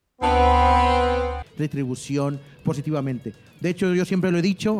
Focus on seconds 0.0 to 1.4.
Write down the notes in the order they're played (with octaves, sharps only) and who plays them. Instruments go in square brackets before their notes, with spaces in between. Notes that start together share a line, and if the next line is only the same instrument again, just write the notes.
[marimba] D2 A5 [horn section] B3 C4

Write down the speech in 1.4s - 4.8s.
retribución positivamente. De hecho, yo siempre lo he dicho,